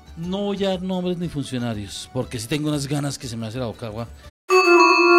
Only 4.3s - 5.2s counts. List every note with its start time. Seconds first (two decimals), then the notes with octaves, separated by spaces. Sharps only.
4.50 F#4 D6
4.64 F4
4.74 D6
4.77 E4 C#6
4.90 F#4
4.94 F4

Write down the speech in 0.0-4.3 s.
No voy a dar nombres ni funcionarios, porque si tengo unas ganas que se me hace la boca agua